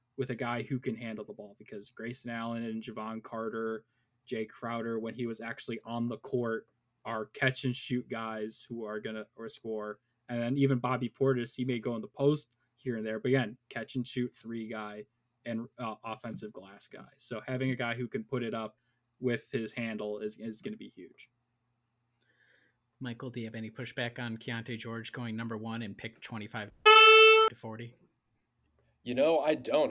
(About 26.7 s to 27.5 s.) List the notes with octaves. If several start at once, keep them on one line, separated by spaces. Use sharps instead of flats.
A4